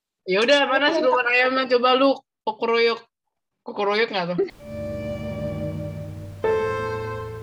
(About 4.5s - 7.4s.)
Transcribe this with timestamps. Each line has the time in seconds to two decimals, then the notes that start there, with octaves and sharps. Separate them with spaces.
4.63 D2 G2 A#2 D#3 D5
6.44 E2 A2 A4 C5